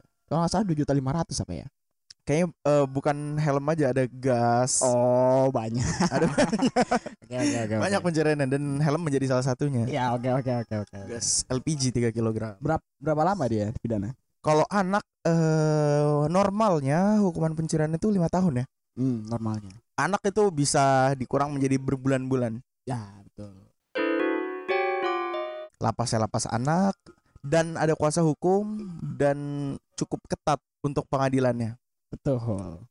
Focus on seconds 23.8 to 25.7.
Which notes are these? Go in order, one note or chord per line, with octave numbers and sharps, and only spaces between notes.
D4 E4 A4 B4 C5
F#4
F#4 G4 C#5 G5
F4 F#5 D6
D#5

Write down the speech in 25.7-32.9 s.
lapasnya lapas anak dan ada kuasa hukum dan cukup ketat untuk pengadilannya. Betul.